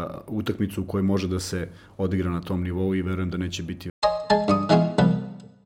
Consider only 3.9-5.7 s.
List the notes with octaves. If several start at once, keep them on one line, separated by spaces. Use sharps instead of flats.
C#5 D#5 G#5 C6
G#3 G#5 A5
G2 C#6 D#6
E3 G#3 B3 F4 F#4
C2 F3 B3 B4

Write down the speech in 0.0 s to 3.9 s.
utakmicu u kojoj može da se odigra na tom nivou i verujem da neće biti